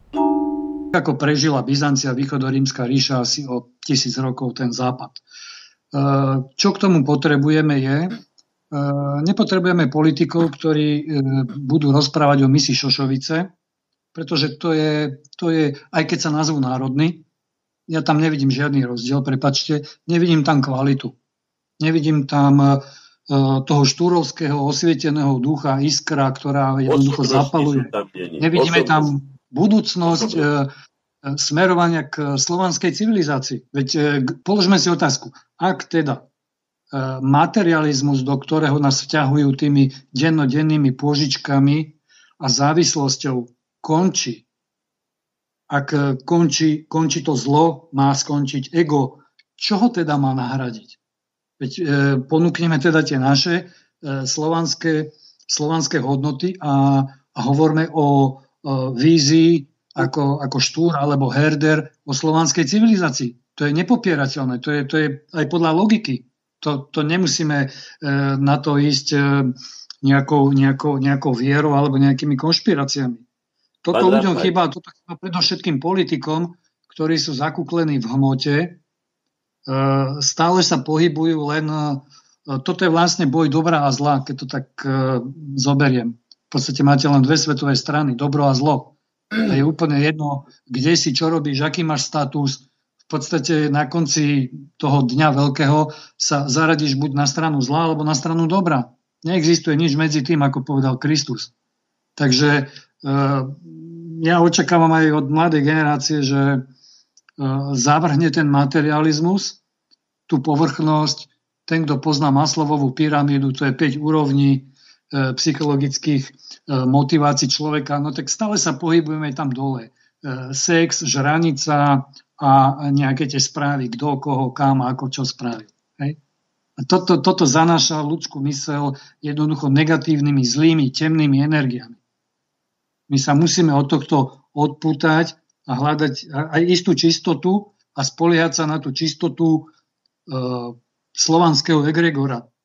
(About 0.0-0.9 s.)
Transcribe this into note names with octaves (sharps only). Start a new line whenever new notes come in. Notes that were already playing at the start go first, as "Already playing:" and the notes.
D4 D#4 F#4 E5 G#5 A#5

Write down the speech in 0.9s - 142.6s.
ako prežila Byzancia, východorímska ríša asi o tisíc rokov ten západ. E, čo k tomu potrebujeme je, e, nepotrebujeme politikov, ktorí budú rozprávať o misi Šošovice, pretože to je, to je aj keď sa nazvú národní, ja tam nevidím žiadny rozdiel, prepačte, nevidím tam kvalitu. Nevidím tam uh, toho štúrovského osvieteného ducha, iskra, ktorá jednoducho zapaluje. Nevidíme tam budúcnosť uh, smerovania k slovanskej civilizácii. Veď uh, položme si otázku. Ak teda materializmus, do ktorého nás vťahujú tými dennodennými pôžičkami a závislosťou, končí, ak e, končí, končí to zlo, má skončiť ego, čo ho teda má nahradiť? Veď e, ponúkneme teda tie naše e, slovanské, slovanské hodnoty a, a hovorme o e, vízii ako, ako Štúr alebo Herder o slovanskej civilizácii. To je nepopierateľné, to je, to je aj podľa logiky. To, to nemusíme e, na to ísť e, nejakou, nejakou, nejakou vierou alebo nejakými konšpiráciami. Toto ľuďom chýba, toto chýba predovšetkým politikom, ktorí sú zakúklení v hmote, e, stále sa pohybujú len... E, toto je vlastne boj dobrá a zla, keď to tak e, zoberiem. V podstate máte len dve svetové strany, dobro a zlo. A je úplne jedno, kde si, čo robíš, aký máš status. V podstate na konci toho dňa veľkého sa zaradíš buď na stranu zla, alebo na stranu dobra. Neexistuje nič medzi tým, ako povedal Kristus. Takže ja očakávam aj od mladej generácie, že e, zavrhne ten materializmus, tú povrchnosť, ten, kto pozná Maslovovú pyramídu, to je 5 úrovní e, psychologických e, motivácií človeka, no tak stále sa pohybujeme tam dole. Sex, žranica a nejaké tie správy, kto, koho, kam, ako, čo spraví. Hej? A toto, toto zanáša ľudskú mysel jednoducho negatívnymi, zlými, temnými energiami. My sa musíme od tohto odpútať a hľadať aj istú čistotu a spoliehať sa na tú čistotu e, slovanského egregora,